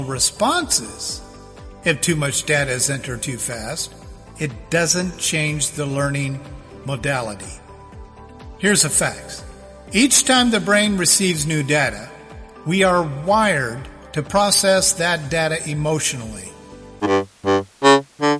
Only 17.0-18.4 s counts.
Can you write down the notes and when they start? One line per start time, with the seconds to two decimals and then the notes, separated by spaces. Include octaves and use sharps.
17.01 G#2
17.07 G2
17.45 G2
17.83 C#3
18.21 D3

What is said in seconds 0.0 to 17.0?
responses, if too much data is entered too fast, it doesn't change the learning modality. Here's the facts. Each time the brain receives new data, we are wired to process that data emotionally.